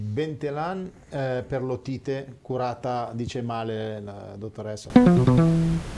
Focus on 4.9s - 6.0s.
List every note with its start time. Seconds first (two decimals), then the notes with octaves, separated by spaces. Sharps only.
4.96 B3
5.06 F3
5.17 B2
5.27 B2
5.37 E3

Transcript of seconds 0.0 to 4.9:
Bentelan eh, per l'otite, curata, dice male la dottoressa,